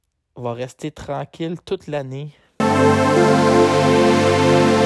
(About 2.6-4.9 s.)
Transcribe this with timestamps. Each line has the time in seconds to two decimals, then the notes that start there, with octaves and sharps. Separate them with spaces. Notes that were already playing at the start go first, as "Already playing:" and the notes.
Already playing: G2 D3 A3 C4 A4
2.75 C5
3.16 F4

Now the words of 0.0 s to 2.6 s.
va rester tranquille toute l'année